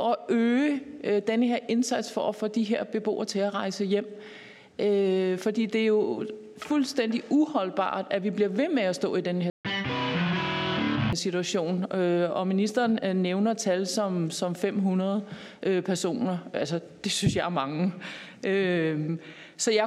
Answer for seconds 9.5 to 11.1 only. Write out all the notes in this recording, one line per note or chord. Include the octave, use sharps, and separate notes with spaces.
G3
C3 B4
F3 F#3
F#3 E4
A2 D3
C#2 A2